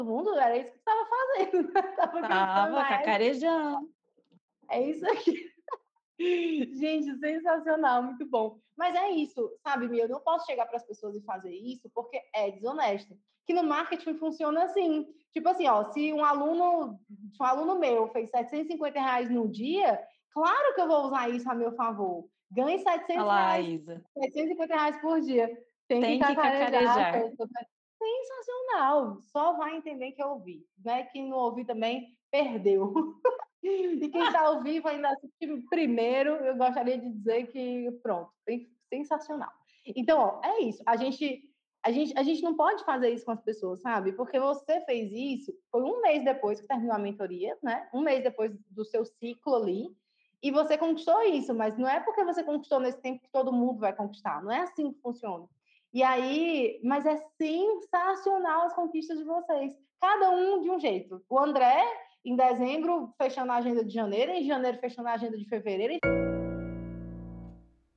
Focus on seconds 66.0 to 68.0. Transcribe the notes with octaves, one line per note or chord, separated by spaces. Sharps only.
A#1 E4 B4 C#5 F6 C#7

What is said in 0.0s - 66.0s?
mundo, era isso que tu estava fazendo. Né? Tava, tava cacarejando. É isso aqui. Gente, sensacional, muito bom. Mas é isso, sabe, Eu não posso chegar para as pessoas e fazer isso porque é desonesto. Que no marketing funciona assim. Tipo assim, ó, se um aluno, se um aluno meu fez 750 reais no dia, claro que eu vou usar isso a meu favor. Ganhe 700 Olá, reais, Isa. 750 reais por dia. Tem, Tem que, que cacarejar. Sensacional. Só vai entender que eu ouvi. Né? Quem não ouviu também, perdeu. e quem está ao vivo ainda assistiu primeiro, eu gostaria de dizer que, pronto, sensacional. Então, ó, é isso. A gente a gente, a gente não pode fazer isso com as pessoas, sabe? Porque você fez isso, foi um mês depois que terminou a mentoria, né? Um mês depois do seu ciclo ali. E você conquistou isso, mas não é porque você conquistou nesse tempo que todo mundo vai conquistar. Não é assim que funciona. E aí, mas é sensacional as conquistas de vocês. Cada um de um jeito. O André, em dezembro, fechando a agenda de janeiro, em janeiro, fechando a agenda de fevereiro, em